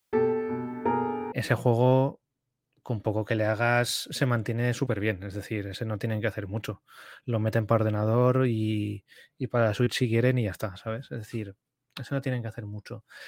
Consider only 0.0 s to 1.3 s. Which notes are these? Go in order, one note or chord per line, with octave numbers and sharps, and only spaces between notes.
B2 G4 A4
B2
B2 G#4 A#4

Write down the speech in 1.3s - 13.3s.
ese juego con poco que le hagas se mantiene súper bien. Es decir, ese no tienen que hacer mucho. Lo meten para ordenador y, y, para Switch si quieren y ya está, ¿sabes? Es decir, eso no tienen que hacer mucho.